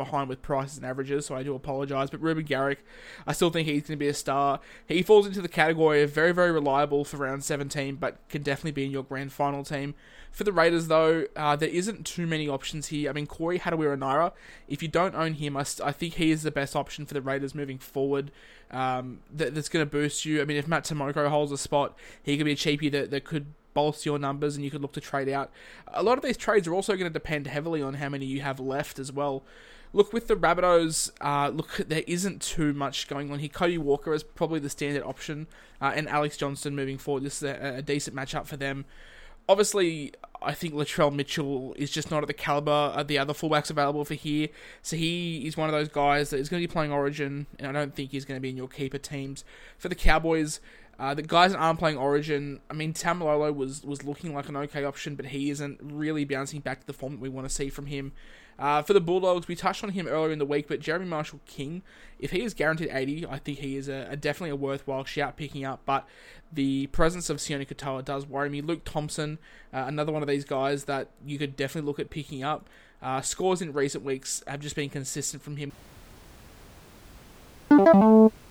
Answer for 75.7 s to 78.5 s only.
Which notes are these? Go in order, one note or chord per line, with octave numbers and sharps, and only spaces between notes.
D4
G3
E4
G3
A3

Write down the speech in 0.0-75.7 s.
behind with prices and averages, so I do apologise. But Reuben Garrick, I still think he's going to be a star. He falls into the category of very, very reliable for round 17, but can definitely be in your grand final team. For the Raiders, though, uh, there isn't too many options here. I mean, Corey Harawira-Naera, if you don't own him, I, st- I think he is the best option for the Raiders moving forward. Um, that, that's going to boost you. I mean, if Matt Timoko holds a spot, he could be a cheapie that, that could bolster your numbers and you could look to trade out. A lot of these trades are also going to depend heavily on how many you have left as well. Look, with the Rabbitohs, uh, look, there isn't too much going on here. Cody Walker is probably the standard option, uh, and Alex Johnston moving forward. This is a, a decent matchup for them obviously, I think Latrell Mitchell is just not at the caliber of the other fullbacks available for here. So he is one of those guys that is going to be playing Origin, and I don't think he's going to be in your keeper teams. For the Cowboys, uh, the guys that aren't playing Origin, I mean, Taumalolo was was looking like an okay option, but he isn't really bouncing back to the form that we want to see from him. Uh, for the Bulldogs, we touched on him earlier in the week, but Jeremy Marshall King, if he is guaranteed 80, I think he is a, a definitely a worthwhile shout picking up. But the presence of Sione Katoa does worry me. Luke Thompson, uh, another one of these guys that you could definitely look at picking up. Uh, scores in recent weeks have just been consistent from him.